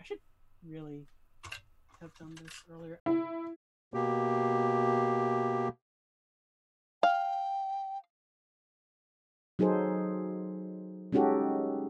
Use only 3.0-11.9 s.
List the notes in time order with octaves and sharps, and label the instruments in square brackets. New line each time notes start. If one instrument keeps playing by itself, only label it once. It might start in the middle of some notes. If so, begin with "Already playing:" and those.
[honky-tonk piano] E4
[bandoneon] B2 A#3 G4
[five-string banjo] F5 [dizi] G5
[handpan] F#3 D#4 G#4 A4 C5
G#3 C#4 D#4 F#4 G4 A4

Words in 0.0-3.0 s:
I should really have done this earlier.